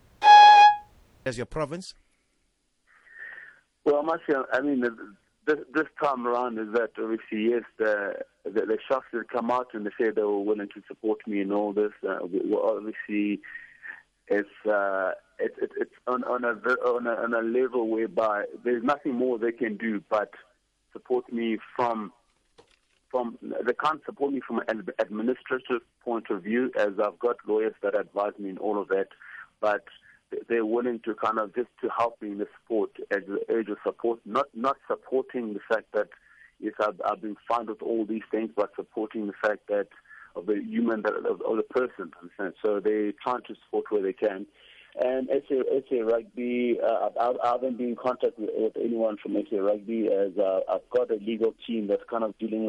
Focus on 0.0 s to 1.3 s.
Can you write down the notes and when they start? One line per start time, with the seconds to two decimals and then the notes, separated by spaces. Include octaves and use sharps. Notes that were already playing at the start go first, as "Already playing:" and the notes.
0.24 G#5